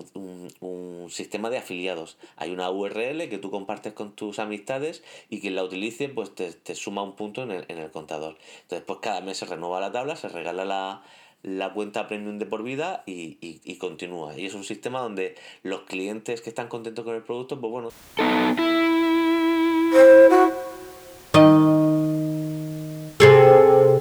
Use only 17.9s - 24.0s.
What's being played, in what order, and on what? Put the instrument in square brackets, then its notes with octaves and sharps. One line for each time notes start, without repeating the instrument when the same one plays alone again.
[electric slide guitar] B3 D#4 A4
E4
[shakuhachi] C5
F#4
[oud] D#3 D#5
C3 G#4 A4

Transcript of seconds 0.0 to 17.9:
un, sistema de afiliados. Hay una URL que tú compartes con tus amistades y quien la utilice pues te, suma un punto en el, en el contador. Entonces pues cada mes se renueva la tabla, se regala la la cuenta premium de por vida y, continúa. Y es un sistema donde los clientes que están contentos con el producto, pues bueno,